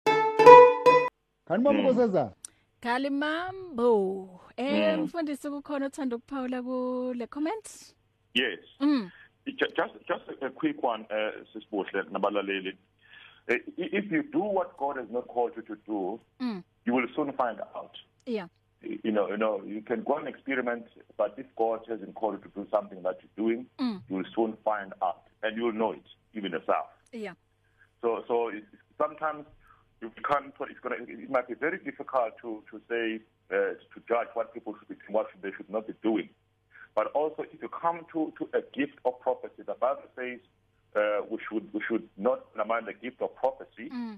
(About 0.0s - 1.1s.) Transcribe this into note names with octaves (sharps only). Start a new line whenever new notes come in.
A4
A4
B4
B4